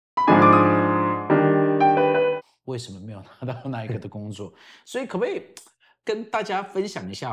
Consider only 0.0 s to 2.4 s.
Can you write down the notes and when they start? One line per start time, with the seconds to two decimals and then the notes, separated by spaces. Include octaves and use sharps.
0.17 B5
0.27 G#2 F3 G#3 D4 G#5
0.42 D6
0.53 D#6
1.30 D#3 G3 D4
1.80 G5
1.97 B4
2.14 B4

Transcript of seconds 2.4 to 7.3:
为什么没有 拿到那一个的工作，所以可不可以跟大家分享一下？